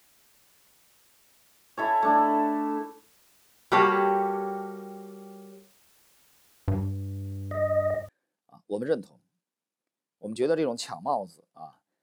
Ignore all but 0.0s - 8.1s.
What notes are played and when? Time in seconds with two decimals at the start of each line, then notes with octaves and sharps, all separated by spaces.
1.77 E4 A4 C#5
2.02 A3 D4
3.72 G3 A#3 F#4 G4 A4 C#5
6.68 G2
7.51 D#5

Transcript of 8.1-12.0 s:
啊。我们认同，我们觉得这种抢帽子啊，